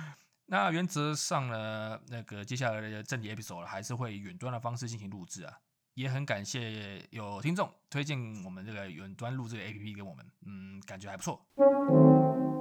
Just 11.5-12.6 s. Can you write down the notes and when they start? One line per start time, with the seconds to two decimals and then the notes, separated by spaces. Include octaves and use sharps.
11.60 C#4
11.87 D#3 F#3 A3 C4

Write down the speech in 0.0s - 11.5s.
那原则上呢，那个接下来的正题 episode 还是会远端的方式进行录制啊。也很感谢有听众推荐我们这个远端录制的 A P P 给我们，嗯，感觉还不错。